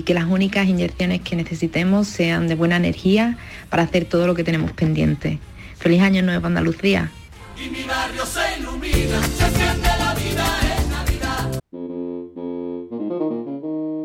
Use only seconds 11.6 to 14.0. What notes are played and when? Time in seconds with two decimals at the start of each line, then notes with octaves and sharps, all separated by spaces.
11.73 F2
11.89 F2
12.36 F2
12.91 A#2
12.99 G#2
13.10 F3
13.20 D#3
13.30 A#2
13.46 C#3
13.63 D#3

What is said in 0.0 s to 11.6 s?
que las únicas inyecciones que necesitemos sean de buena energía para hacer todo lo que tenemos pendiente. Feliz año nuevo Andalucía.